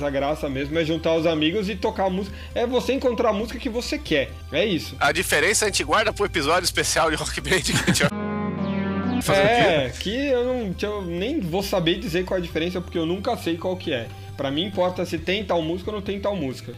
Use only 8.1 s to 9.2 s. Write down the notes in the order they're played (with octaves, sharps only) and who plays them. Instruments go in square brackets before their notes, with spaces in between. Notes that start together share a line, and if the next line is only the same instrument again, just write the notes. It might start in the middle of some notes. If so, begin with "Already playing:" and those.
Already playing: [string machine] F#2 D#3 F#3 A#3 C#4 [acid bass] G#3
[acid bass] G3
B3